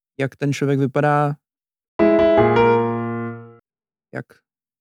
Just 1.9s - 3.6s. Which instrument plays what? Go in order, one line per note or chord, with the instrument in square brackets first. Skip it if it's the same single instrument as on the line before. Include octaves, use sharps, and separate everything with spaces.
[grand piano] G#3 E4
E4
A#2 G#4
A#4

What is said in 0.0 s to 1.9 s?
jak ten člověk vypadá,